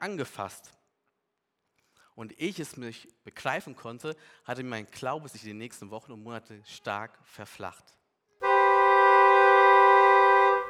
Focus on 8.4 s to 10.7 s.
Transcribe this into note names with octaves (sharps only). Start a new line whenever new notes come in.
G4 B4 C5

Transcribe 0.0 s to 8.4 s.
angefasst. Und ehe ich es mich begreifen konnte, hatte mein Glaube sich in den nächsten Wochen und Monaten stark verflacht.